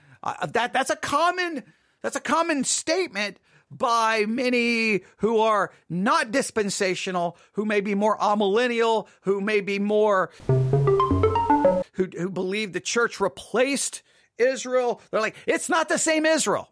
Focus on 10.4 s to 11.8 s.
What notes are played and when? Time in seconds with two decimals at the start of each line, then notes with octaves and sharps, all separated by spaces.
10.49 C3
10.73 C#3
10.87 G4
11.00 C6
11.11 F#2
11.23 A4
11.35 A#5
11.50 D4
11.65 F#3